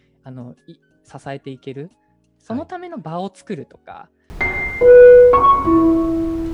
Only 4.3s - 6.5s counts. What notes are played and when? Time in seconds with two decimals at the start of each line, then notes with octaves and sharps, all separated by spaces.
4.41 C7
4.81 B4
5.33 C#6
5.65 E4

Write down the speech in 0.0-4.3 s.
あのい支えていける。そのための場を作るとか、